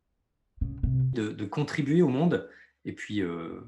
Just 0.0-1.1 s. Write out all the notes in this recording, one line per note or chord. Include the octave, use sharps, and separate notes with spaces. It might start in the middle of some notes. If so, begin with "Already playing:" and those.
C#3
C3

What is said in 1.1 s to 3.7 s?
de, contribuer au monde et puis